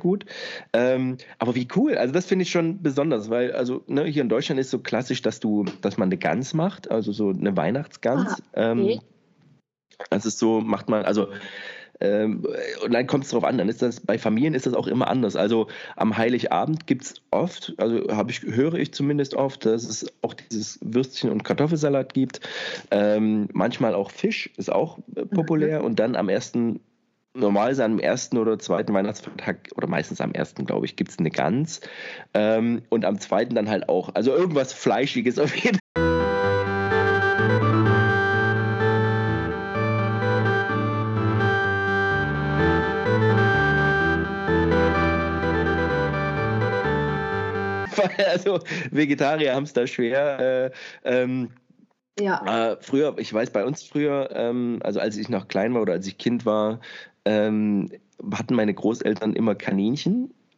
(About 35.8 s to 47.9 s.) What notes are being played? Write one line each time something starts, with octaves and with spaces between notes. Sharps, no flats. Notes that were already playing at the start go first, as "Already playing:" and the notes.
E2 B4
G3
G2
G3
G2 A4
G4
G3
G4
A2 G4
B4
A2 D4
E4
G2 G4
G3
A2
G3
A2 A4
G3
E2
G3
A2 D5
G3
A2 B4
G3 G4
A2 D4
A2
G2 E4
G3 G4
G2
G3
D2
G3
E2 A4
G3
A2 B4
A4
G3
G4
D2
G3
E2
G3
E2 A4
G3 B4
E2 D5
G3
E2 B4
A4
G3 G4
B4
D2 B4
G3 D5
A2 D5
G3 B4
B4
D2 A4
G3
G2
G3